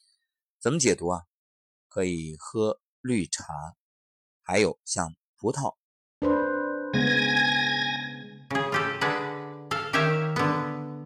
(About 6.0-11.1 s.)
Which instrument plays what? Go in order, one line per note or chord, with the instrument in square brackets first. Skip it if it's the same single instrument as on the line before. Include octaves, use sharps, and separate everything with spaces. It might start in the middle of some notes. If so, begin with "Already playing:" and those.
[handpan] D4 B4 C5
[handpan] C#3 G#3 B3 [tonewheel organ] G#5 G#6 A#6
[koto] C#3 G#4
F4 G4 A4
D3 D4 G#4 B4 F#5
A4 F5
D#3 G4 C#5 E5 F5 A#5
D3 B3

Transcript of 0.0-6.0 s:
怎么解毒啊？可以喝绿茶，还有像葡萄、